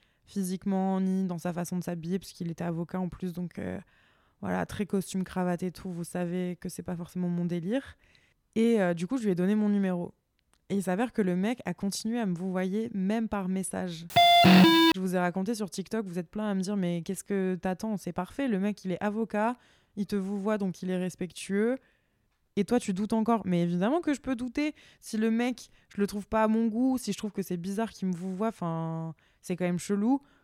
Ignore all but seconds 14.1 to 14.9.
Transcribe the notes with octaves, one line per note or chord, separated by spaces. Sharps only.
F5
F#3 E4
E4